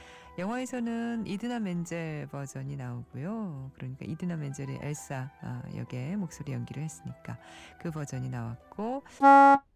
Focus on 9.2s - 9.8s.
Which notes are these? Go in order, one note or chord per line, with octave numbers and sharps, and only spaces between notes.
C#4